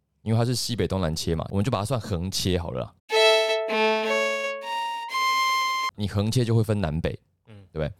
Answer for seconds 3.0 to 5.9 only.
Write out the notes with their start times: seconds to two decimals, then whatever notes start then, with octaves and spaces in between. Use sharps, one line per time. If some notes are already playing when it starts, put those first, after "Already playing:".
3.10 A4 E5
3.69 A3
4.06 C#5
4.64 A#5
5.10 C6